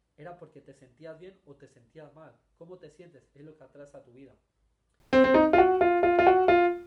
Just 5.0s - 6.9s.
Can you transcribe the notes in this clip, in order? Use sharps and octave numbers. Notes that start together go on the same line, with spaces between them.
C4
C4
D#4
F4
F#4
F4
F4
F4
F#4
F4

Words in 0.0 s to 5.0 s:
Era porque te sentías bien o te sentías mal. ¿Cómo te sientes? Es lo que atraes a tu vida.